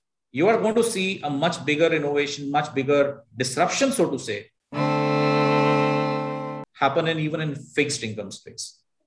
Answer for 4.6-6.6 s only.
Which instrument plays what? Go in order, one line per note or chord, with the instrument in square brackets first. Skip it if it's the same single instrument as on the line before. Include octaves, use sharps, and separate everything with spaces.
[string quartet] D3 A3 C4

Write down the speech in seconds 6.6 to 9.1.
happen in even in fixed income space.